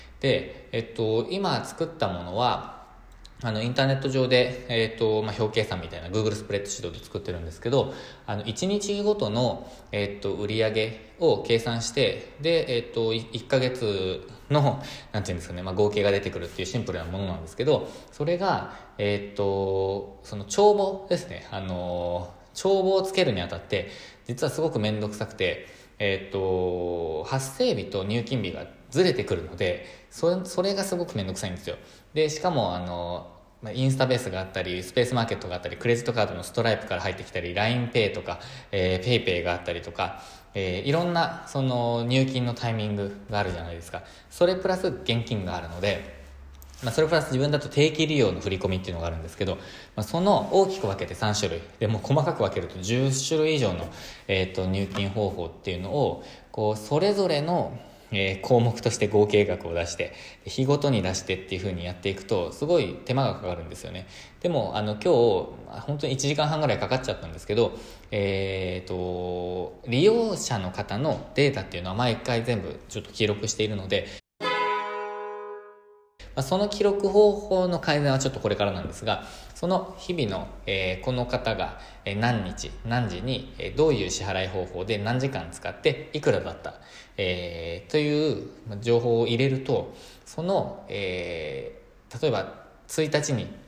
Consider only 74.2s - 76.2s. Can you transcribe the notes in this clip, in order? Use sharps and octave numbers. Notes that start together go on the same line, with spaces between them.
G#3 G#4 B4